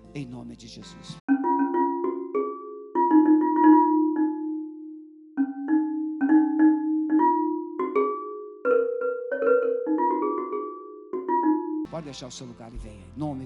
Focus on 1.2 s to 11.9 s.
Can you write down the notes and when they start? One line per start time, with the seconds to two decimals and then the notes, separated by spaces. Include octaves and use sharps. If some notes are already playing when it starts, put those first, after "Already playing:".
1.29 C#4
1.44 F4
1.59 C#4
1.74 F4
2.04 F#4
2.35 G#4
2.95 F4
3.11 D#4
3.26 D#4
3.41 F4
3.56 F4
3.64 D#4
3.72 F4
4.16 D#4
5.37 C#4
5.68 D#4
6.21 C#4
6.29 D#4
6.59 D#4
7.10 D#4
7.19 F4
7.79 F#4
7.96 G#4
8.65 B4
8.71 A#4
9.01 B4
9.32 C#5
9.42 A#4
9.46 B4
9.62 A#4
9.87 D#4
9.98 F4
10.11 F#4
10.22 G#4
10.38 F#4
10.53 G#4
11.13 F#4
11.29 F4
11.43 D#4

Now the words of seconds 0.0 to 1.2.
em nome de Jesus.